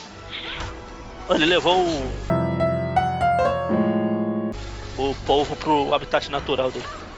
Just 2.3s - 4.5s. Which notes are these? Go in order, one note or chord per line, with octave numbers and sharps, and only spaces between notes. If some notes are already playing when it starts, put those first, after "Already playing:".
Already playing: F2 C3 E3 G3 E5
E5
F#5
F5
C5
C#5
A2 F3 G#3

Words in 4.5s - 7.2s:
o, o polvo pro habitat natural dele.